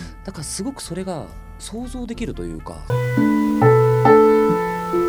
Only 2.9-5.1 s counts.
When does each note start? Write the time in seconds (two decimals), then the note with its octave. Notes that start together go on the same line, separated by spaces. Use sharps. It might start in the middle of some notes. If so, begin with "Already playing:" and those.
Already playing: B2 B4
3.17 A3 D4
3.61 B2 A4
4.05 A3 D4 A4
4.49 F3
4.93 F4